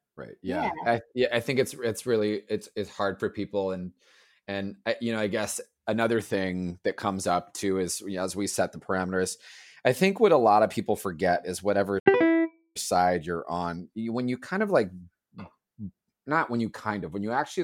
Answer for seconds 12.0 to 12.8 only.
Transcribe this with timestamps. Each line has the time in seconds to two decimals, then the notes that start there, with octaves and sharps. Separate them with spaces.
12.07 G4
12.14 B4
12.21 E4